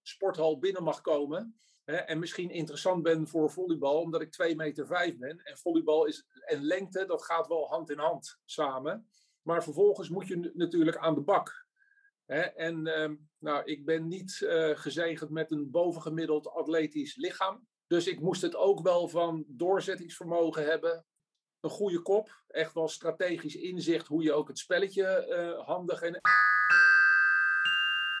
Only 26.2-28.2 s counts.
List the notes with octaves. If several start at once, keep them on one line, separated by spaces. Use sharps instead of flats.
D#6 F#6 G#6 A6 B6
F6 G6 E7
F7